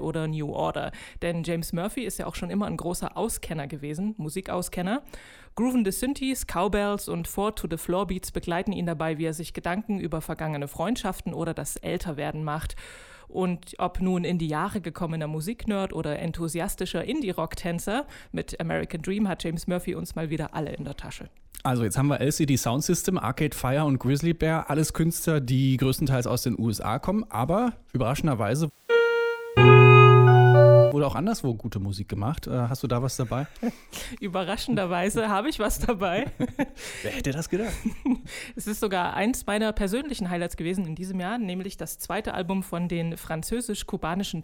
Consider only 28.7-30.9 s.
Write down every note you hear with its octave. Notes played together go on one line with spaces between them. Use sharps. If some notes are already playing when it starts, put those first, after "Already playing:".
A#4
B2 G#4
F#5
D5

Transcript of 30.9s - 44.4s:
wurde auch anderswo gute Musik gemacht. Äh, hast du da was dabei? Überraschenderweise habe ich was dabei. Wer hätte das gedacht? Es ist sogar eins meiner persönlichen Highlights gewesen in diesem Jahr, nämlich das zweite Album von den französisch-kubanischen